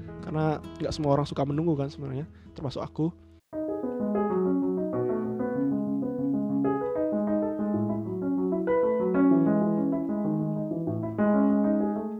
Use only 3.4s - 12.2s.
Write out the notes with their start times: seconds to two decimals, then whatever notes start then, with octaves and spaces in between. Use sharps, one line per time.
3.53 D#4
3.68 G#4
3.83 B3
4.00 G#3
4.15 G#4
4.30 F#3
4.46 C#4
4.62 F#3
4.77 D#4
4.93 B2
5.09 A3
5.24 B2
5.39 B3
5.55 C#3
5.71 G#3
5.87 C#3
6.02 B3
6.18 C#3
6.33 G#3
6.49 C#3
6.64 G#4
6.81 B4
6.95 D#4
7.12 G#3
7.27 D#4
7.42 A4
7.59 G#3
7.73 A2
7.89 E4
8.05 F#3
8.22 C#4
8.37 F#3
8.52 E4
8.67 B4
8.83 A3
9.00 F#3
9.14 C#4
9.31 E3
9.46 G#3
9.61 E3
9.77 C#4
9.92 E4
10.09 G#3
10.25 D#3
10.39 G#3
10.56 D#4
10.71 E3
10.87 A2
11.03 E4
11.18 G#3
11.34 C#4
11.50 G#3
11.64 D#4
11.80 G#4
11.95 A3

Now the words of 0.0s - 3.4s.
Karena nggak semua orang suka menunggu kan sebenarnya termasuk aku.